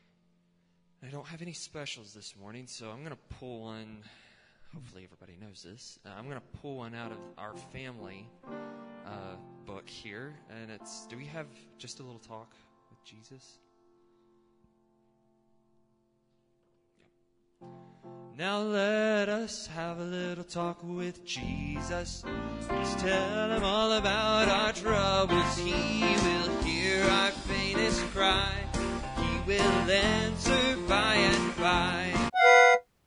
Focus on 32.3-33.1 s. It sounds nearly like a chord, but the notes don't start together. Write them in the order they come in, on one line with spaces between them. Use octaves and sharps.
F#5 F5 B4